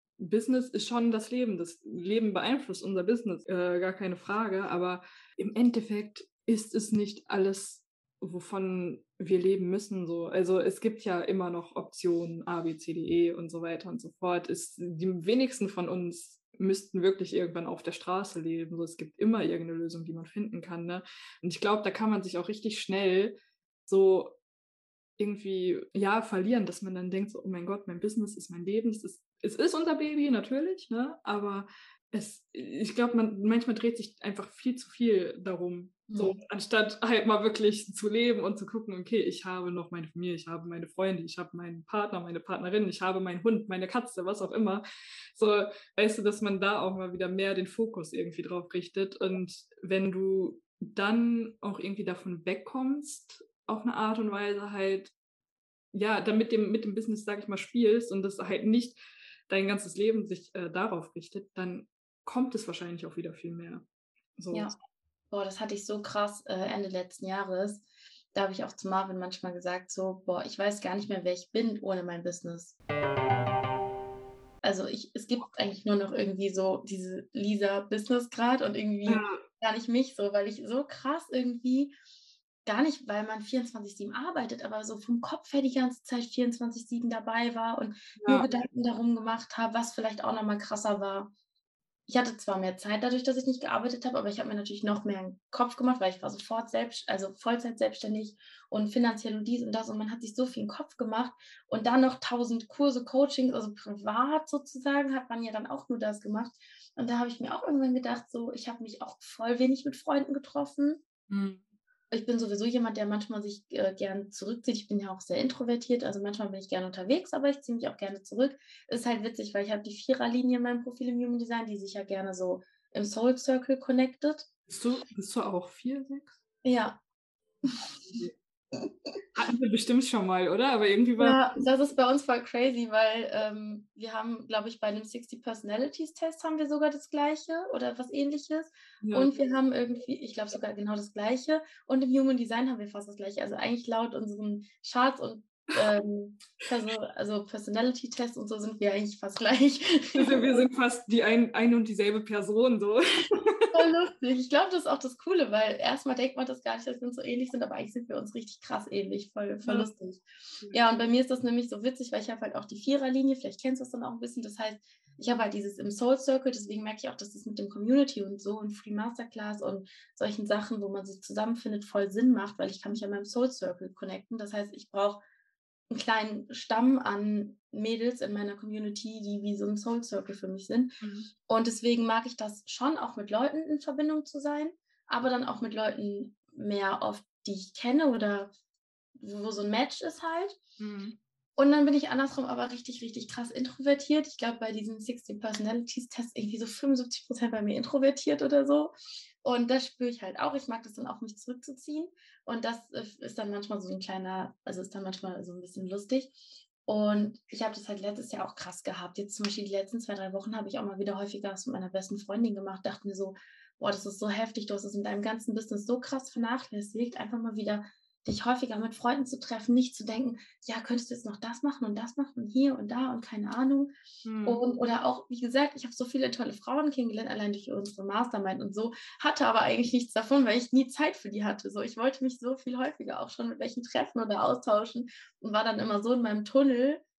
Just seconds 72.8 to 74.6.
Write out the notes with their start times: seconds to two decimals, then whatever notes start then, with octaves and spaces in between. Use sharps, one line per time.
72.89 D3
73.03 C#3
73.17 C3
73.30 B2
73.47 C3
73.63 C3